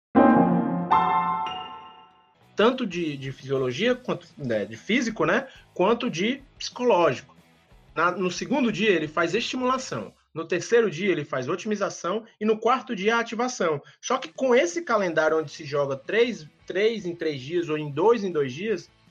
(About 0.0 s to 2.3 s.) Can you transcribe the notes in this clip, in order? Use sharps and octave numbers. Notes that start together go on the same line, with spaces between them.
A#3 C4 C#4 D#4
F3
F#5 A5 C6 E6
F7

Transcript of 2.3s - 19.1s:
Tanto de, de fisiologia, quanto né, de físico, né? Quanto de psicológico. Na, no segundo dia, ele faz estimulação. No terceiro dia, ele faz otimização. E no quarto dia, ativação. Só que com esse calendário onde se joga três, três em três dias ou em dois em dois dias,